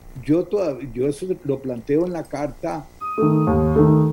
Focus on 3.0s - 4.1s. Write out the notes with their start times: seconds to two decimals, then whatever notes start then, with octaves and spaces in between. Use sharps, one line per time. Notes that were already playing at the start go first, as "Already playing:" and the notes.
Already playing: D#6
3.18 D#3 A3
3.47 D#2
3.76 D#3 A3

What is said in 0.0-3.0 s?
yo, todavía, yo eso lo planteo en la carta